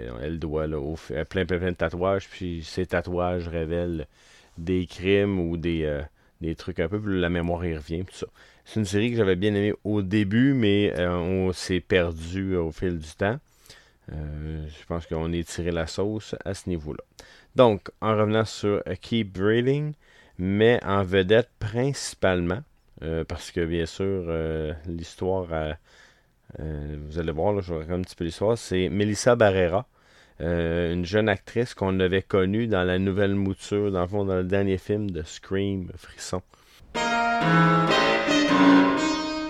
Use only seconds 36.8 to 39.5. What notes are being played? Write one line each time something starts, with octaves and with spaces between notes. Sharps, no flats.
A#3 A#4 D#5
G#2 E3
A2 G4 D#5
D4 D#5
F#2 A2 C3
D#4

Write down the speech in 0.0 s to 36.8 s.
elle doit là, plein, plein, plein de tatouages, puis ces tatouages révèlent des crimes ou des, des trucs un peu, la mémoire y revient, tout ça. C'est une série que j'avais bien aimée au début, mais on s'est perdu au fil du temps. Je pense qu'on est tiré la sauce à ce niveau-là. Donc, en revenant sur Keep Breathing, mais en vedette principalement, euh, parce que bien sûr, euh, l'histoire, euh, vous allez voir, je vais raconter un petit peu l'histoire, c'est Melissa Barrera, une jeune actrice qu'on avait connue dans la nouvelle mouture, dans le fond, dans le dernier film de Scream, Frisson.